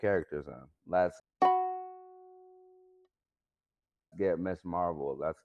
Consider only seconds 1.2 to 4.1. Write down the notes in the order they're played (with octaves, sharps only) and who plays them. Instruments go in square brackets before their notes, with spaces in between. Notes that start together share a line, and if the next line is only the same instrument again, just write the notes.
[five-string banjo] F#4 B5